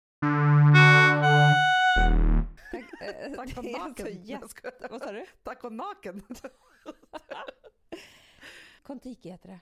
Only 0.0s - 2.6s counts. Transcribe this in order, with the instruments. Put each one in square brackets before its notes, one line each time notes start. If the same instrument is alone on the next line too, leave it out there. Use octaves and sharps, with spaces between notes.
[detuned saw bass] D3
[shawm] F#4
F#5
[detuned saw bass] D#1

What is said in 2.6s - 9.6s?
Tack, eh, alltså Vad sa du? Tack och naken. Kontiki heter det.